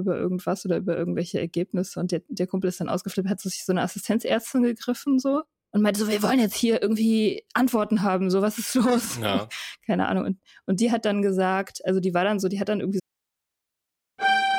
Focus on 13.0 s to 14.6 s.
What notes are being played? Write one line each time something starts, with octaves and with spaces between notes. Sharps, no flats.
G5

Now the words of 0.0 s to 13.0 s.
über irgendwas oder über irgendwelche Ergebnisse. Und der, der Kumpel ist dann ausgeflippt, hat sich so eine Assistenzärztin gegriffen so und meinte so, wir wollen jetzt hier irgendwie Antworten haben, so was ist los? Ja. Keine Ahnung. Und, und die hat dann gesagt, also die war dann so, die hat dann irgendwie